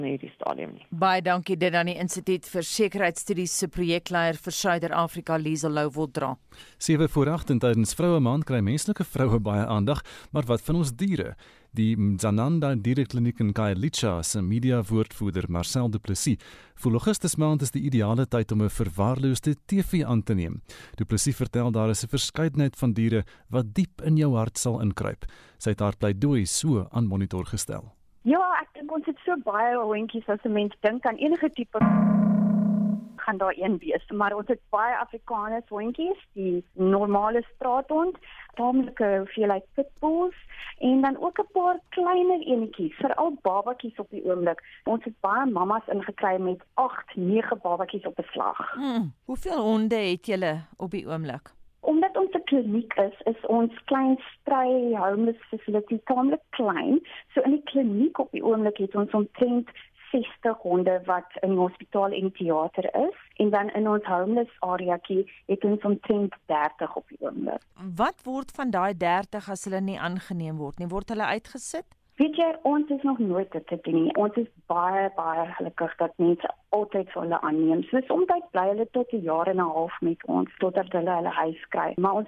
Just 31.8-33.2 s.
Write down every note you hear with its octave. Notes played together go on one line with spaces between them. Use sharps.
F3 G#3 A#3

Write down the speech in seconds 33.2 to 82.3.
gaan daar een wees, maar ons het baie Afrikaanse hondjies, die normale straathond, tamelike hoeveelheid pitbulls en dan ook 'n paar kleiner enetjies, veral babatjies op die oomblik. Ons het baie mammas ingekry met 8, 9 babatjies op 'n slag. Hmm, hoeveel honde het julle op die oomblik? Omdat ons 'n kliniek is, is ons klein stry homeless facility tamelik klein. So in die kliniek op die oomblik het ons omtrent 60 honde wat in die hospitaal en teater is en dan in ons homeless area het ons omtrent 30 op die oomblik. Wat word van daai 30 as hulle nie aangeneem word nie? Word hulle uitgesit? Weet jy, ons is nog nooit dit te doen nie. Ons is baie baie gelukkig dat mense altyd vir hulle aanneem. So soms bly hulle tot 'n jaar en 'n half met ons totdat hulle hulle huis kry, maar ons